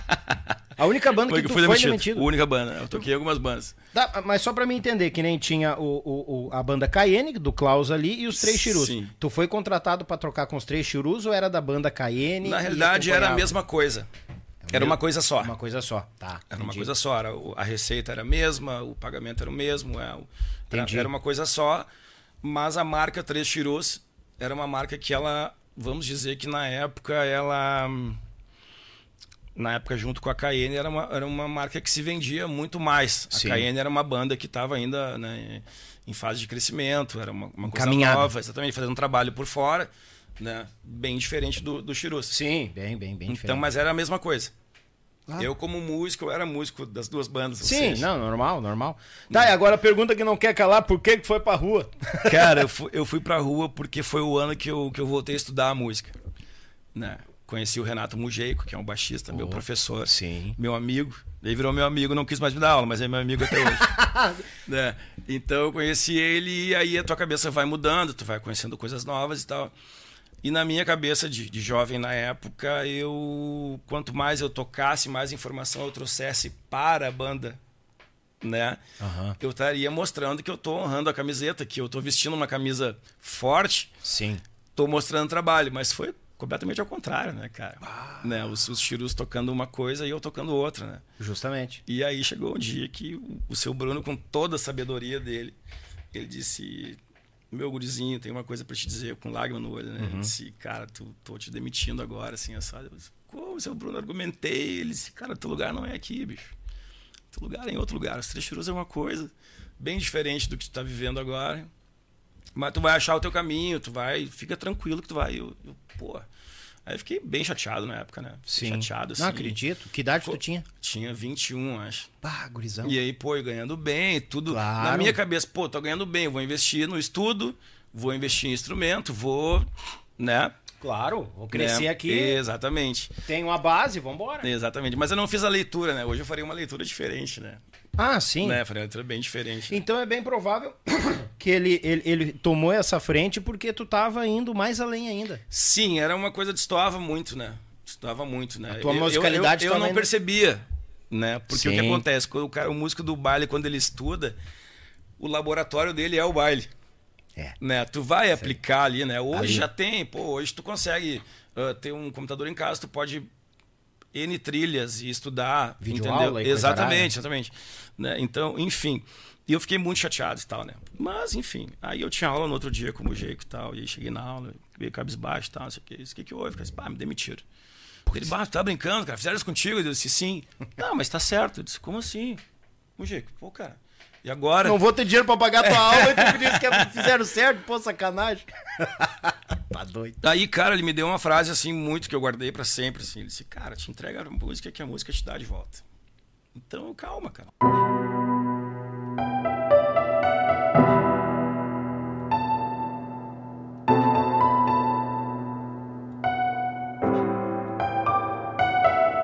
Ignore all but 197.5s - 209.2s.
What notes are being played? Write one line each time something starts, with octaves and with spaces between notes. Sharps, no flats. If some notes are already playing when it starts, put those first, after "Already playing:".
B2 G3 B3 B5
G5
E5
D5
E5
F#5
E5
E2 B2 G3 B3 E5
A5
B2 A3 C4 A5
A5
B5
A5
F#5
A2 G3 C4
G5
D6
F#5
E5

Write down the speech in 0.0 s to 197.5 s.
A única banda que fui foi demitido. demitido. A única banda. Eu toquei algumas bandas. Tá, mas só pra mim entender, que nem tinha o, o- o- a banda Cayenne, do Klaus ali, e os três chirus. Sim. Tu foi contratado pra trocar com os três chirus ou era da banda Cayenne? Na realidade, era a mesma coisa. Era uma coisa só. Uma coisa só, tá. Era uma entendi. coisa só. Era, a receita era a mesma, o pagamento era o mesmo. É, era, Entendi. era uma coisa só. Mas a marca Três Chirus era uma marca que ela, vamos dizer que na época ela. Na época, junto com a Cayenne, era uma, era uma marca que se vendia muito mais. A Sim. Cayenne era uma banda que estava ainda né, em fase de crescimento, era uma, uma coisa Encaminhada. nova, exatamente, fazendo um trabalho por fora, né, bem diferente do, do Chirus. Sim, bem, bem, bem Então, diferente. mas era a mesma coisa. Ah. Eu, como músico, eu era músico das duas bandas. Sim, não, normal, normal. Tá, e agora a pergunta que não quer calar, por que que foi pra rua? Cara, eu fui, eu fui pra rua porque foi o ano que eu, que eu voltei a estudar a música. Né? Conheci o Renato Mujeico, que é um baixista, meu Oh, professor, sim. meu amigo. Ele virou meu amigo, não quis mais me dar aula, mas é meu amigo até hoje. né? Então eu conheci ele e aí a tua cabeça vai mudando, tu vai conhecendo coisas novas e tal. E na minha cabeça de, de jovem na época, eu quanto mais eu tocasse, mais informação eu trouxesse para a banda, né? Aham. eu estaria mostrando que eu tô honrando a camiseta, que eu tô vestindo uma camisa forte, Sim. tô mostrando trabalho, mas foi completamente ao contrário, né, cara? Né, os, os tiros tocando uma coisa e eu tocando outra, né? Justamente. E aí chegou um dia que o, o seu Bruno, com toda a sabedoria dele, ele disse: Meu gurizinho, tem uma coisa pra te dizer, com lágrima no olho, né? Ele disse: Cara, tu, tô te demitindo agora, assim, assado. Eu disse: Como, seu Bruno? Argumentei. Ele disse: Cara, teu lugar não é aqui, bicho. Teu lugar é em outro lugar. Os Três Churus é uma coisa bem diferente do que tu tá vivendo agora. Mas tu vai achar o teu caminho, tu vai. Fica tranquilo que tu vai. Eu, eu, pô. Aí eu fiquei bem chateado na época, né? Fiquei Chateado, assim. Não acredito. Que idade Pô, tu tinha? Tinha 21, acho. Pá, gurizão. E aí, pô, ganhando bem, tudo. Claro. Na minha cabeça, pô, tô ganhando bem, vou investir no estudo, vou investir em instrumento, vou. Né? Claro, vou crescer Né? aqui. Exatamente. Tem uma base, vambora. Exatamente. Mas eu não fiz a leitura, né? Hoje eu faria uma leitura diferente, né? Ah, sim. Né? Uma leitura bem diferente. Então é bem provável que ele, ele, ele tomou essa frente porque tu tava indo mais além ainda. Sim, era uma coisa que destoava muito, né? Destoava muito, né? A tua Eu- eu- musicalidade eu, eu, tava não percebia, né? Porque o que Sim. acontece? Quando o, cara, o músico do baile, quando ele estuda, o laboratório dele é o baile. É. Né? Tu vai aplicar ali, né? Hoje Ali. já tem, pô, hoje tu consegue ah, ter um computador em casa, tu pode N trilhas e estudar, entendeu? e. Exatamente, exatamente. Né? Então, enfim. E eu fiquei muito chateado e tal, né? Mas, enfim. Aí eu tinha aula no outro dia com o Jeico e tal. E aí cheguei na aula, veio cabisbaixo e tal, não sei o que. Isso, o que que houve? Falei assim, pá, me demitiram. Ele, bah, tu tá brincando, cara? Fizeram isso contigo? Eu disse, sim. Não, mas tá certo. Eu disse, como assim? O Jeico, pô, cara. E agora? Não vou ter dinheiro pra pagar tua aula e tu me disse que fizeram certo, pô, sacanagem. tá doido. Aí, cara, ele me deu uma frase assim, muito que eu guardei pra sempre. Assim. Ele disse, cara, te entrega a música que a música te dá de volta. Então, calma, cara.